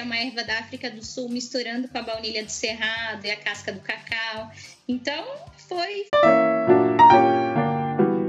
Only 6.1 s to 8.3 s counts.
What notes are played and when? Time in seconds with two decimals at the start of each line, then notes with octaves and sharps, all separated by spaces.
6.13 D5
6.23 E3 A#3 C#4 E5
6.67 A#2 F#3 A#3 D4 F#4
6.99 A#5
7.10 A#2 A#3 C#4 G4 G5
7.55 D3 A#3 D4
7.98 E3 G3 B3 F#4